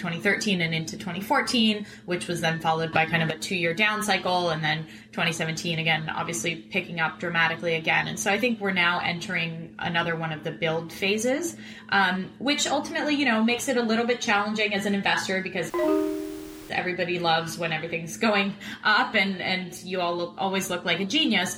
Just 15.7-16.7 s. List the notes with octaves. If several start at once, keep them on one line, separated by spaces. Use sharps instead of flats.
D#4 F4 G4 D#5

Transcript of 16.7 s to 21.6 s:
everybody loves when everything's going up and, and you all look, always look like a genius.